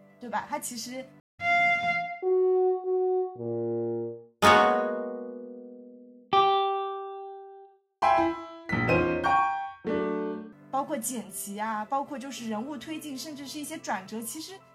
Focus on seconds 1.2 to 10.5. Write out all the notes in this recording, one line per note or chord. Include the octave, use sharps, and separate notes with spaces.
F5
F#4
F#4
A#2
G#3 A#3 B3 F#4 C#5
G4
E5 G5 G#5 B5 C6
E4
A#1 B6
E2 C#4 D#4 F4 C5 D#7
G5 A#5 C#6 G6
F#3 A3 D4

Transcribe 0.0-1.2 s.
对吧？它其实